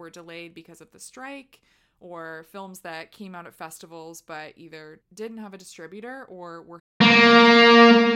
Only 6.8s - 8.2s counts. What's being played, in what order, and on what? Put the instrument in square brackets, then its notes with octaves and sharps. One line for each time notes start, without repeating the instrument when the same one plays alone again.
[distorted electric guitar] A#3